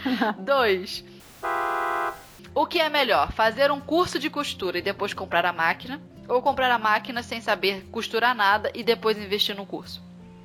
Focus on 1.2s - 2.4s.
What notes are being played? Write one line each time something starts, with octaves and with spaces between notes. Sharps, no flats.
F4 G4 G#4 B4 E5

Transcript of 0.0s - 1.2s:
Dois.